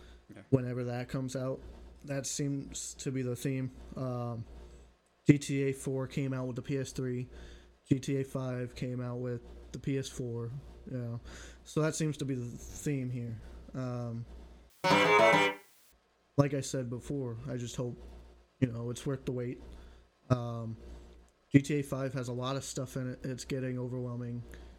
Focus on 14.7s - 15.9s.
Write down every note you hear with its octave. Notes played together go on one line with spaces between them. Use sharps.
F#3
G2 G3
G#2 G#3
A2 A3
G2 G3